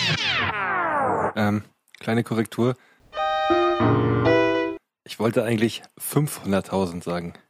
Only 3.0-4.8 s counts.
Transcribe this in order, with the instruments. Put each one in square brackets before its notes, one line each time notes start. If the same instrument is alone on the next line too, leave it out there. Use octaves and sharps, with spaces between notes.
[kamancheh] D#5 G5
[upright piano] F4
F#1 D2 A#2
[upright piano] E4 G4 [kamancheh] B4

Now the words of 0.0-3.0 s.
Ähm, kleine Korrektur.